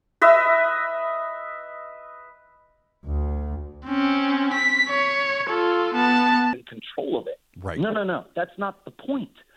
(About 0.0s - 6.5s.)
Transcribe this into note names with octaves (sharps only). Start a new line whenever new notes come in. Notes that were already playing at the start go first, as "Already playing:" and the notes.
B4 D#5 E5
D2
C4 C#4
B6
C#5
F4 A4
B3 A5